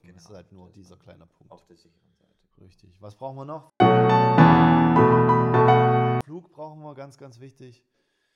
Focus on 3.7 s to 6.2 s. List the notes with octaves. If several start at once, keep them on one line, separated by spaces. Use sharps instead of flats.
B2 F#3 A3 F#5
A5
E2 C#3 E3 B3 A5
B2 A3 B5
B5
B5
B2 A3 A5
F#5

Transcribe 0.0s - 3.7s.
Genau, das ist halt nur dieser kleine Punkt. Auf der sicheren Seite. Richtig. Was brauchen wir noch?